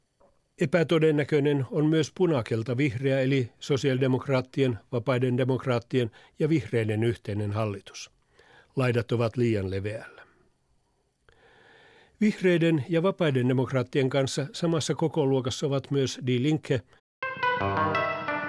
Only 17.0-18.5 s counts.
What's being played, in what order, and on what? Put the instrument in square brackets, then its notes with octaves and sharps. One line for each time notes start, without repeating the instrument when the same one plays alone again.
[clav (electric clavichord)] C5
B4
G2
D#3
E5
D4